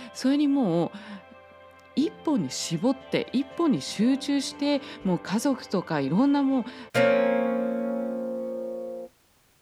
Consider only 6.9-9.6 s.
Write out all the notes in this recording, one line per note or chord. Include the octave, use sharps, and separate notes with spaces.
F3 A#3 C4 C#4